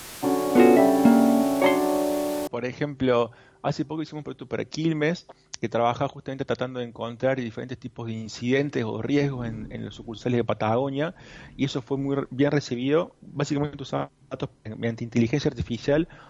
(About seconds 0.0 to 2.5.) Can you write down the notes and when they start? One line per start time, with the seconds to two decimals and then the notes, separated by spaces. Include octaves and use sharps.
0.23 D3 F#3 C#4
0.55 B3 F4 F#4 A4 G#5
0.77 C#3 G3 G4 E5
1.05 A#3 E5 F#5
1.62 F#3 D4 C#5 A#5 C6